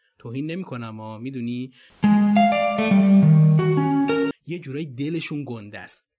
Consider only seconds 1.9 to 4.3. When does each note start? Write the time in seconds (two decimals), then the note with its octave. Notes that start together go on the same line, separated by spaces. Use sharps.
2.04 G#3
2.36 F5
2.52 D5
2.78 A3
2.91 G3
3.23 D#3
3.59 F#4
3.77 C#4
4.09 A#4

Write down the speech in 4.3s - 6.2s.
یه جورای دلشون گنده است.